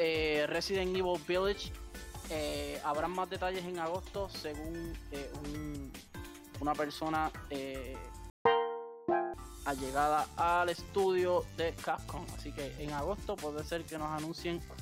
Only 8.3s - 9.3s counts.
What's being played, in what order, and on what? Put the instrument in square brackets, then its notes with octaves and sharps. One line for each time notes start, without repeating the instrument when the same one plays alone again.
[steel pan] A#4 F5 G5 A#5 C6
F4 E5 G5 G#5